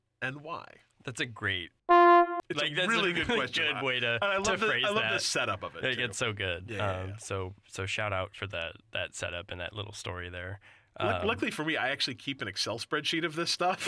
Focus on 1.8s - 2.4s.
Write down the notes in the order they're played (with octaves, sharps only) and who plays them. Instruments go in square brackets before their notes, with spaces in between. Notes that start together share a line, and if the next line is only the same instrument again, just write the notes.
[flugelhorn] F4